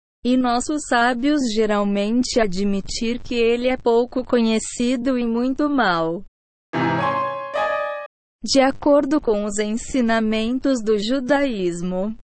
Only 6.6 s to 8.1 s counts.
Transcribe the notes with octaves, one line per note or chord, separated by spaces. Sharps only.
G#2 C3 E3
C#5 G#5 C6
D5 D#5 G#5